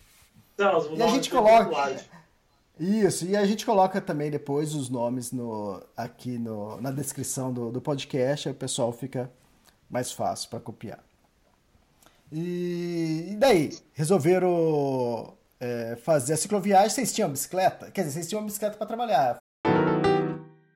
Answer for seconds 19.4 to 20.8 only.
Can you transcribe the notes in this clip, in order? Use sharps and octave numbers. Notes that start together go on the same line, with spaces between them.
D#3 F#3 B3 E4 A4
A#4
A4
G4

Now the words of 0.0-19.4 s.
Não, E a gente coloca. Isso, e a gente coloca também depois os nomes no, aqui no, na descrição do, do podcast, aí o pessoal fica mais fácil para copiar. E, e daí? Resolveram é, fazer a cicloviagem? Vocês tinham bicicleta? Quer dizer, vocês tinham uma bicicleta para trabalhar.